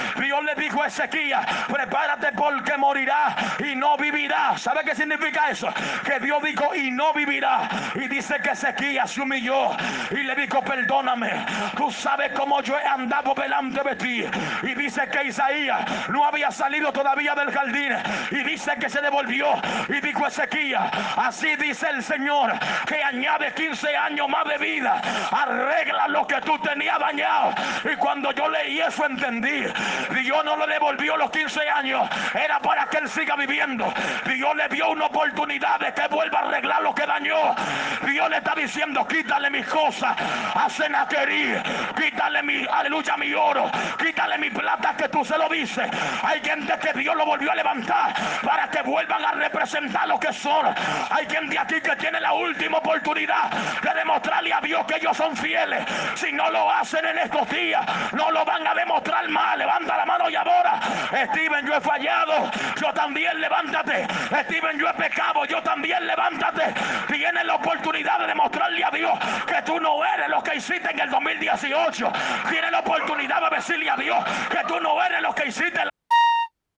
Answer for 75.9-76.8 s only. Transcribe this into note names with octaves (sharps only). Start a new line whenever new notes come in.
A#5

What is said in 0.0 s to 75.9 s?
Dios le dijo a Ezequiel, prepárate porque morirá y no vivirá. ¿Sabe qué significa eso? Que Dios dijo y no vivirá. Y dice que Ezequiel se humilló y le dijo, perdóname. Tú sabes cómo yo he andado delante de ti. Y dice que Isaías no había salido todavía del jardín. Y dice que se devolvió. Y dijo Ezequiel, así dice el Señor, que añade 15 años más de vida. Arregla lo que tú tenías dañado. Y cuando yo leí eso entendí. Dios no le devolvió los 15 años. Era para que él siga viviendo. Dios le dio una oportunidad de que vuelva a arreglar lo que dañó. Dios le está diciendo, quítale mis cosas. A Senaquerí. Quítale mi, aleluya, mi oro. Quítale mi plata que tú se lo dices. Hay gente que Dios lo volvió a levantar para que vuelvan a representar lo que son. Hay gente aquí que tiene la última oportunidad de demostrarle a Dios que ellos son fieles. Si no lo hacen en estos días, no lo van a demostrar más. Levanta la mano y ahora. Steven, yo he fallado. Yo también levántate. Steven, yo he pecado. Yo también levántate. Tienes la oportunidad de demostrarle a Dios que tú no eres lo que hiciste en el 2018. Tienes la oportunidad de decirle a Dios que tú no eres lo que hiciste el